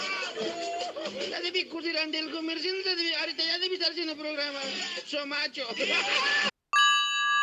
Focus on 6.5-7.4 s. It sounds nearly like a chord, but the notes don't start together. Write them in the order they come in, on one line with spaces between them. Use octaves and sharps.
D6 G#6 F#7